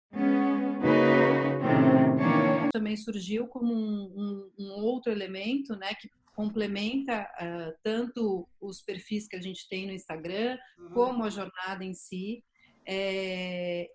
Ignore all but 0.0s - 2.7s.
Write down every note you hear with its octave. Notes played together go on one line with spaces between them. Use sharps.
G#3 B3 C#4
C#3 A#3 C#4 D#4 F#4 B4
A2 C3 D#3 C4 C#4
D#3 E3 A#3 C#4 D4 C#5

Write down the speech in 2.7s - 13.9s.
também surgiu como um, um, um outro elemento, né, que complementa uh, tanto os perfis que a gente tem no Instagram, uhum. como a jornada em si. É,